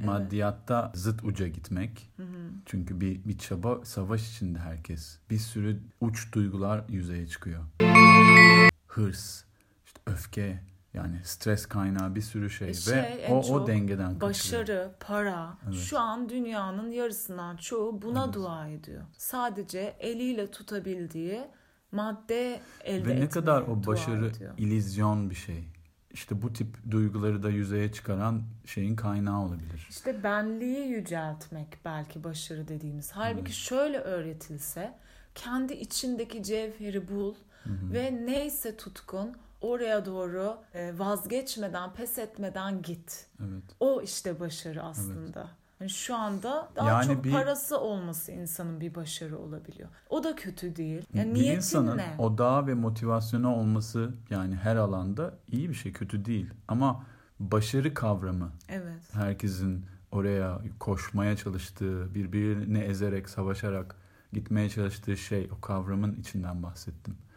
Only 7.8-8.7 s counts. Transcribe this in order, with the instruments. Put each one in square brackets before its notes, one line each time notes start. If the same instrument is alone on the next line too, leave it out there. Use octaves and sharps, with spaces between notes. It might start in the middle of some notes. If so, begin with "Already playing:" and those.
Already playing: [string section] A2 F3 A3 F4 A4
[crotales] C#6 C#7
C#7
B6